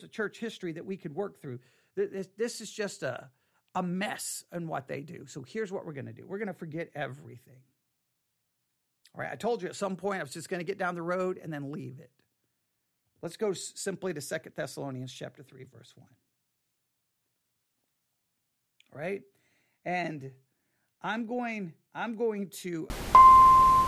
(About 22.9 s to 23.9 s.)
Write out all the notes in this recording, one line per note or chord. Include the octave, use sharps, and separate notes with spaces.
C6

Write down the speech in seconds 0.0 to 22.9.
of church history that we could work through. This, is just a, a mess in what they do. So here's what we're going to do we're going to forget everything. Right, I told you at some point I was just going to get down the road and then leave it. Let's go simply to Second Thessalonians chapter 3 verse 1. All right? And I'm going I'm going to